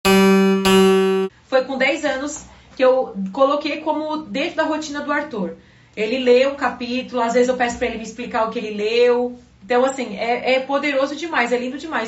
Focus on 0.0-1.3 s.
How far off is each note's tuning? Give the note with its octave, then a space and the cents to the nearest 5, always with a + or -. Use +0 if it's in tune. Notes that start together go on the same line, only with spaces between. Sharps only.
G3 -25
G3 -45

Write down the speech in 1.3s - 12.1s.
foi com 10 anos que eu coloquei como dentro da rotina do Arthur. Ele lê um capítulo, às vezes eu peço para ele me explicar o que ele leu. Então, assim, é, é poderoso demais, é lindo demais.